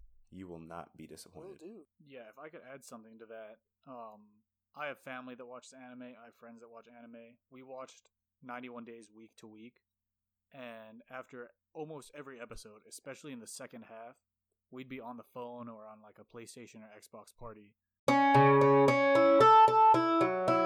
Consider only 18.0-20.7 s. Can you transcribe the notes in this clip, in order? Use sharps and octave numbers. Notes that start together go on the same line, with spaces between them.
C#4
C#3
C#4
C#4
E4
A4
A4
E4
F#3
E4